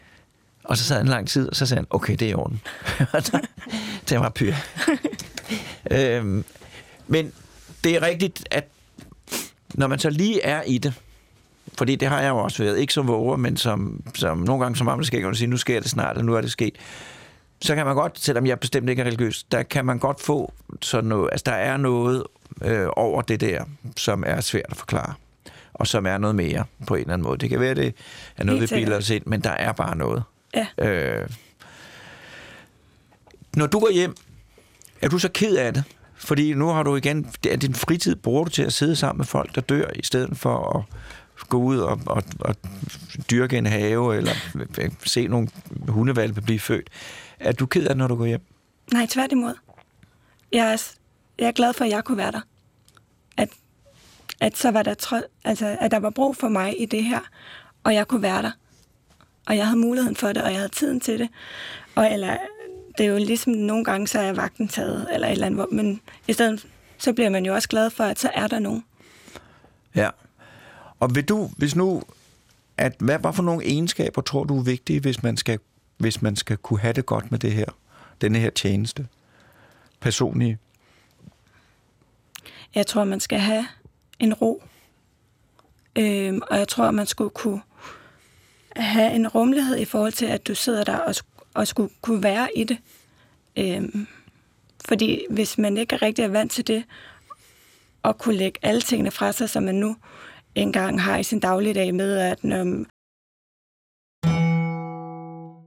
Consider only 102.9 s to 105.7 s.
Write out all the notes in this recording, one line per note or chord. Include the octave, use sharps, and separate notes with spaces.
E3 F#5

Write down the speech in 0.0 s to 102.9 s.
Og så sad han en lang tid, og så sagde han, okay, det er i orden. Det var pyr. øhm, men det er rigtigt, at når man så lige er i det, fordi det har jeg jo også været, ikke som våger, men som, som nogle gange som skal jeg sige, nu sker det snart, og nu er det sket. Så kan man godt, selvom jeg bestemt ikke er religiøs, der kan man godt få sådan noget, altså der er noget øh, over det der, som er svært at forklare, og som er noget mere på en eller anden måde. Det kan være, det er noget, vi bilder os ind, men der er bare noget. Ja. Øh, når du går hjem, er du så ked af det? Fordi nu har du igen, det er din fritid bruger du til at sidde sammen med folk, der dør, i stedet for at gå ud og, og, og dyrke en have, eller se nogle hundevalpe blive født. Er du ked af det, når du går hjem? Nej, tværtimod. Jeg er, jeg er glad for, at jeg kunne være der. At, at så var der tro, altså, at der var brug for mig i det her, og jeg kunne være der. Og jeg havde muligheden for det, og jeg havde tiden til det. Og eller, det er jo ligesom nogle gange, så er vagten taget, eller et eller andet, men i stedet, så bliver man jo også glad for, at så er der nogen. Ja. Og vil du, hvis nu, at, hvad, hvad for nogle egenskaber tror du er vigtige, hvis man skal, hvis man skal kunne have det godt med det her, denne her tjeneste? Personlige. Jeg tror, man skal have en ro. Øhm, og jeg tror, man skulle kunne have en rummelighed i forhold til, at du sidder der og, og skulle kunne være i det. Øhm, fordi hvis man ikke er rigtig er vant til det, og kunne lægge alle tingene fra sig, som man nu engang har i sin dagligdag med, at når,